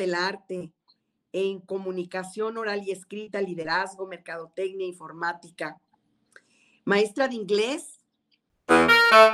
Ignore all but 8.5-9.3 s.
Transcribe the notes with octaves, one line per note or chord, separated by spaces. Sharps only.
E2
A#4
A3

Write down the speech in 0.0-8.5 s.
del arte, en comunicación oral y escrita, liderazgo, mercadotecnia, informática. Maestra de inglés,